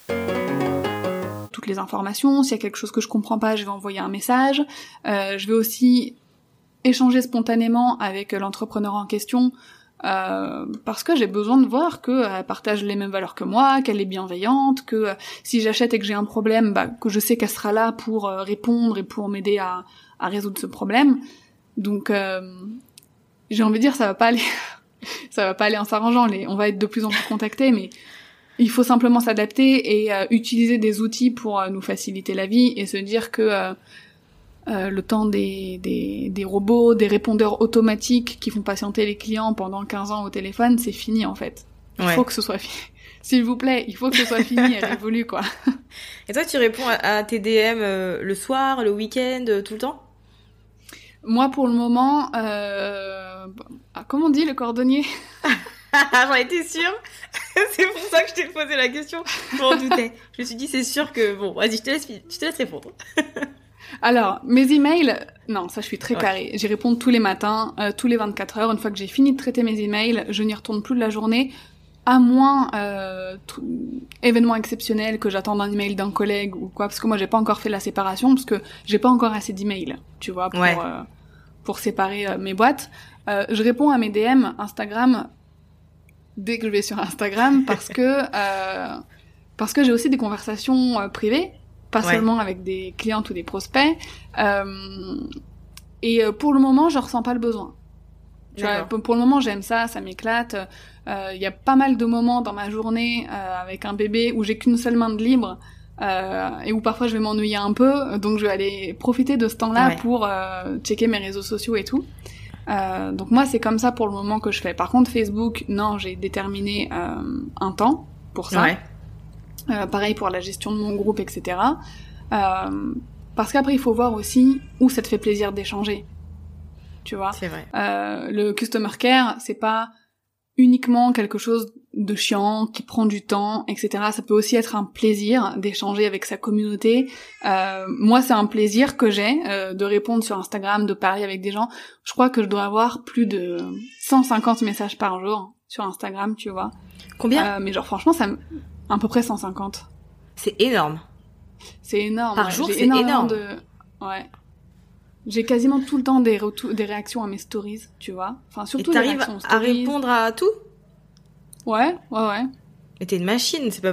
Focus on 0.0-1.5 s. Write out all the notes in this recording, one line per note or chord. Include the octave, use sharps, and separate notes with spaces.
F#2 A#3
F#3
B3
C#3
F#4
F#2
G#2 G#4
F#3
G#2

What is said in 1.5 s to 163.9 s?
toutes les informations. S'il y a quelque chose que je comprends pas je vais envoyer un message. Je vais aussi échanger spontanément avec l'entrepreneur en question parce que j'ai besoin de voir qu'elle partage les mêmes valeurs que moi, qu'elle est bienveillante, que si j'achète et que j'ai un problème, bah, que je sais qu'elle sera là pour répondre et pour m'aider à, à résoudre ce problème. Donc euh, j'ai envie de dire ça va pas aller ça va pas aller en s'arrangeant, les on va être de plus en plus contactés mais il faut simplement s'adapter et euh, utiliser des outils pour euh, nous faciliter la vie et se dire que le temps des, des, des, robots, des répondeurs automatiques qui font patienter les clients pendant 15 ans au téléphone, c'est fini en fait. Il faut que ce soit fini. S'il vous plaît, il faut que ce soit fini, elle évolue quoi. Et toi, tu réponds à, tes DM le soir, le week-end, tout le temps? Moi, pour le moment, euh... ah, comment on dit le cordonnier? J'en étais sûre. c'est pour ça que je t'ai posé la question. Je m'en doutais. Je me suis dit, c'est sûr que bon, vas-y, je te laisse, je te laisse répondre. Alors, mes emails, non, ça je suis très carré. J'y réponds tous les matins, euh, tous les 24 heures. Une fois que j'ai fini de traiter mes emails, je n'y retourne plus de la journée, à moins euh, événement exceptionnel que j'attende un email d'un collègue ou quoi, parce que moi j'ai pas encore fait la séparation, parce que j'ai pas encore assez d'emails, tu vois, pour, euh, pour séparer euh, mes boîtes. Euh, je réponds à mes DM Instagram dès que je vais sur Instagram parce que parce que j'ai aussi des conversations privées, pas seulement avec des clientes ou des prospects. et pour le moment, je ressens pas le besoin. pour le moment, j'aime ça, ça m'éclate. Il y a pas mal de moments dans ma journée avec un bébé où j'ai qu'une seule main de libre euh, et où parfois je vais m'ennuyer un peu, donc je vais aller profiter de ce temps-là pour euh, checker mes réseaux sociaux et tout. Euh, donc moi c'est comme ça pour le moment que je fais. Par contre Facebook, non, j'ai déterminé euh, un temps pour ça. Euh, pareil pour la gestion de mon groupe, etc. parce qu'après il faut voir aussi où ça te fait plaisir d'échanger. tu vois? C'est vrai. Euh, le customer care, c'est pas uniquement quelque chose de chiant, qui prend du temps, etc. Ça peut aussi être un plaisir d'échanger avec sa communauté. Euh, moi, c'est un plaisir que j'ai euh, de répondre sur Instagram, de parler avec des gens. Je crois que je dois avoir plus de 150 messages par jour sur Instagram, tu vois. Combien Euh, mais genre franchement, ça me... à peu près 150. C'est énorme. C'est énorme. Par ouais. jour, c'est énorme. De... Ouais. J'ai quasiment tout le temps des, des réactions à mes stories, tu vois. Enfin, Et surtout des t'arrives à répondre à tout? Ouais, ouais, ouais. Mais t'es une machine, c'est pas